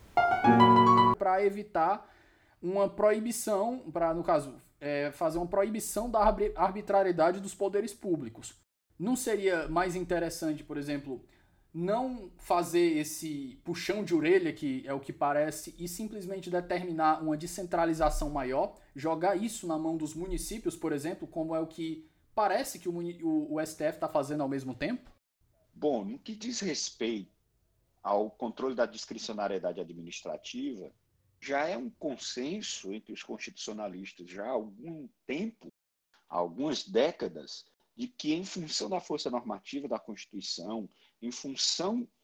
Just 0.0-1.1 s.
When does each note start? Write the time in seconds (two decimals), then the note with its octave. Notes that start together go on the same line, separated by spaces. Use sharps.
0.17 F5
0.31 F#5
0.44 A#2 F#3 A#3 G#5
0.60 B5
0.76 B5
0.87 C#6
0.97 B5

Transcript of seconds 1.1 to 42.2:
para evitar uma proibição, para, no caso, é, fazer uma proibição da arbitrariedade dos poderes públicos. Não seria mais interessante, por exemplo, não fazer esse puxão de orelha, que é o que parece, e simplesmente determinar uma descentralização maior, jogar isso na mão dos municípios, por exemplo, como é o que parece que o, o, o STF está fazendo ao mesmo tempo? Bom, no que diz respeito ao controle da discricionariedade administrativa, já é um consenso entre os constitucionalistas já há algum tempo, há algumas décadas, de que, em função da força normativa da Constituição, em função